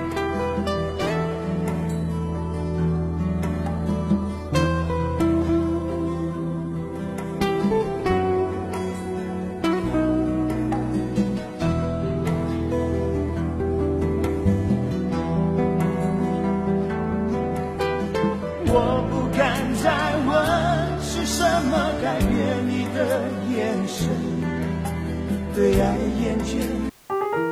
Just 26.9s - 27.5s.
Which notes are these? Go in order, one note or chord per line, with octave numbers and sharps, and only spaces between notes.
G4
G#4
E3 A#4